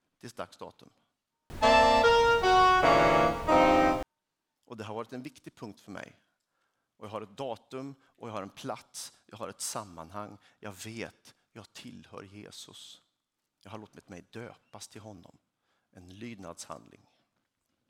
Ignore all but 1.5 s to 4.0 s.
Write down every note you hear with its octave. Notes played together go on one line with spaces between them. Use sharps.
A#3 C4 D5 E5 A5
A#4
F#4
A#2 D3 E3 A#3 C#4 F#4
G2 F3 C4 D#4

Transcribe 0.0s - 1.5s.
till dags datum.